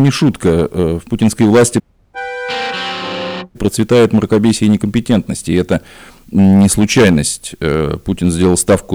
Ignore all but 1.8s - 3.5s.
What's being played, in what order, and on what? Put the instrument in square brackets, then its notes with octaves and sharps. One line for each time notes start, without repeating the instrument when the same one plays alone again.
[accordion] B4 G5
[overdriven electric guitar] A#3 C4
F#3 C4
[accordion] G2 F3